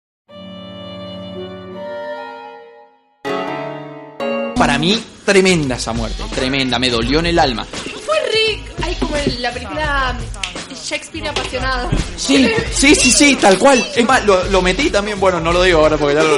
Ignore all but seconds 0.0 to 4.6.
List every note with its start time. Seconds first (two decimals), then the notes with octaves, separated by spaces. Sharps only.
0.29 F#2 A2 D5
1.35 F#4
1.73 C4 A#4 D5 B5
2.17 G#5
3.25 F#3 A3 C#4 G#4
3.47 D3 D#4
4.20 A#3 D4 G#4 C#5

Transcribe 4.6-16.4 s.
Para mí, tremenda esa muerte, tremenda, me dolió en el alma. Fue Rick, ay, como la película Shakespeare apasionado. Sí, sí, sí, sí, tal cual. Es más, lo, lo metí también, bueno, no lo digo ahora porque ya lo...